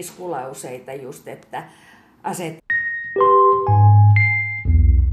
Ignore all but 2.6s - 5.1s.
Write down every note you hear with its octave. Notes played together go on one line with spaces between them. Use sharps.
A#6
G4 B4 C6
G#2 G#5
C7
B1 E2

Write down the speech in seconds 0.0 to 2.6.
iskulauseita just, että aseet